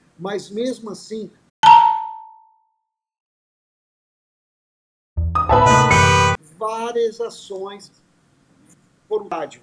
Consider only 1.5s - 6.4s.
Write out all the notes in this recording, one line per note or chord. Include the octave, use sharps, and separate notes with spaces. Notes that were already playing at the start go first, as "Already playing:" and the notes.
A5 A#5
E2
D#6
D1 B3 B4 E5 G#5 A5 B5
A2 C3 A#3 D#4 B4
F#2 C3 E3 G4 B4 C#7